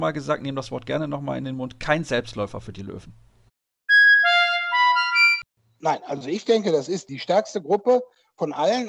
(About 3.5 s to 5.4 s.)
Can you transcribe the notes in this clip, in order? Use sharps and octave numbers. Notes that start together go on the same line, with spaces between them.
G#6
F5
B5
F6
D7